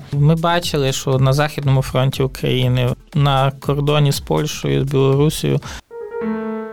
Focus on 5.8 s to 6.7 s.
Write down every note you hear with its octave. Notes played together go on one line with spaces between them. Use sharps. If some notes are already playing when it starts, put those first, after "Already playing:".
A#4
G#4
A#4
A3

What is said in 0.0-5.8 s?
Ми бачили, що на західному фронті України на кордоні з Польщею з Білорусією